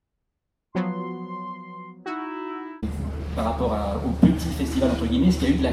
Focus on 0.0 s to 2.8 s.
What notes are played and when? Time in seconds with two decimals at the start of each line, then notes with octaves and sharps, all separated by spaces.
0.75 F3 F#3 B3 C6
2.06 D#4 E4 F#4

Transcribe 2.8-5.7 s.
par rapport à- au petit festival entre guillemets, est-ce qu'il y a eu de la